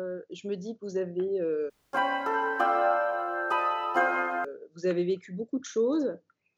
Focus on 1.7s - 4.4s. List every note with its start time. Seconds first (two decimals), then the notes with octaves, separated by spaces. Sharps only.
1.93 C#4 C5 G5 B5
2.26 A4
2.59 F4 D5 G5 E6
3.50 D#5 A5 B5 E6
3.94 C4 F4 C5 D#5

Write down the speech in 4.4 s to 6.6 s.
vous avez vécu beaucoup de choses